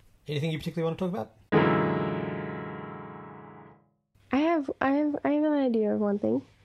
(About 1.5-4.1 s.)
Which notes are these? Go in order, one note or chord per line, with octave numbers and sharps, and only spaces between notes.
F#2 A#2 D3 E3 G#3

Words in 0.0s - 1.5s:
Anything you particularly want to talk about?